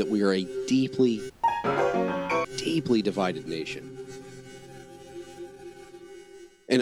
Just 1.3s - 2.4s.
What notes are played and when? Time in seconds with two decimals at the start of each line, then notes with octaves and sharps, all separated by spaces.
1.44 G#5 A#5
1.64 G#1 C#2 C#3 G#4 D#6 E6
1.76 F4 G4 B4 C#5
1.93 F#3 A#3 C#4
2.08 F2 C#4 G6
2.30 C3 E4 B4 C#6 C#7 D7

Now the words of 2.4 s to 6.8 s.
deeply divided nation. And